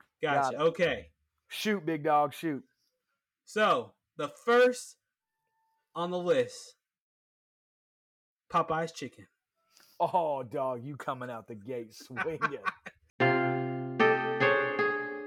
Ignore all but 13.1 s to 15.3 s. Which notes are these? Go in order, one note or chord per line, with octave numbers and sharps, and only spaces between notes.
C3 F4 F5
G4 A4 D#5
D4 G#4 C5 C#5
G#4